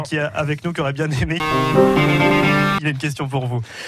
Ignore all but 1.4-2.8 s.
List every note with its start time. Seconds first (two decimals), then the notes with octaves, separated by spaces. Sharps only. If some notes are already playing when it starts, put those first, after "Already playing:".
Already playing: D#3
1.51 C3
1.74 G3 C4 G4
1.96 D3 F3
2.08 F3
2.19 F3 D4
2.22 G3
2.31 F3
2.43 D3 G3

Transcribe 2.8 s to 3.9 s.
Il a une question pour vous.